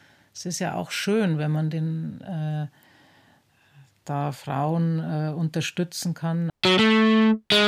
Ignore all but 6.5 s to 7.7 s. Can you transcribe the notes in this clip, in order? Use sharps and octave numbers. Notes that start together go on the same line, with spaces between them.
F#3
A3
G#3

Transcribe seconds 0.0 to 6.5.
Es ist ja auch schön, wenn man den äh, da Frauen äh, unterstützen kann.